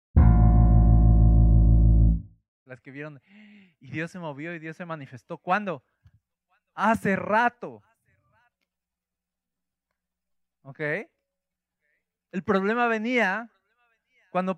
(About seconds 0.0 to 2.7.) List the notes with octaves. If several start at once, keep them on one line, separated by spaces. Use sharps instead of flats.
A1 F#2 A#2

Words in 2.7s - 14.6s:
las que vieron, y Dios se movió y Dios se manifestó. ¿Cuándo? Hace rato. ¿Ok? El problema venía cuando